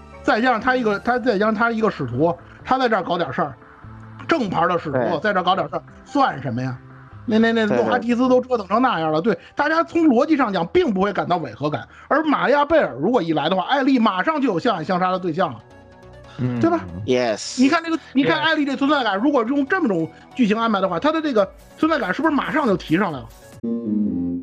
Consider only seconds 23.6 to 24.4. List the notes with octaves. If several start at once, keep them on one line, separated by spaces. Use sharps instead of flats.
A#2
G#2
F2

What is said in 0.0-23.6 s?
再加上他一个，他再加上他一个使徒，他在这儿搞点事儿，正牌的使徒在这儿搞点事儿，算什么呀？那那那洛哈蒂斯都折腾成那样了，对大家从逻辑上讲，并不会感到违和感。而玛利亚贝尔如果一来的话，艾丽马上就有相爱相杀的对象了。嗯，对吧？Yes，你看这个，你看艾丽这存在感，如果用这么种剧情安排的话，她的这个存在感是不是马上就提上来了？